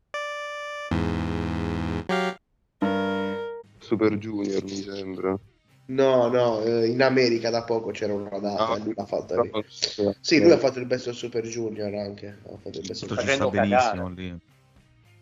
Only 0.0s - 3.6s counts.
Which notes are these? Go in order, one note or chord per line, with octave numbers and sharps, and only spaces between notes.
D5
E2 G#2
F#3 G4 F5
G2 A#4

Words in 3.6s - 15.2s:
Super Junior, mi sembra. No, no, eh, in America da poco c'era una data No, e lui l'ha fatta lì. no, Sì, lui ha fatto il Best of Super Junior anche. Ha fatto il Best of sta benissimo lì.